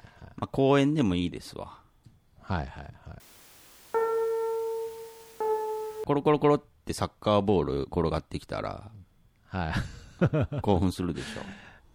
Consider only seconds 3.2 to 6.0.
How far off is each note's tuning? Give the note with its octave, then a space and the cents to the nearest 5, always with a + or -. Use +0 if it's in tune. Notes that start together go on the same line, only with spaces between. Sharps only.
A4 +45
A4 -25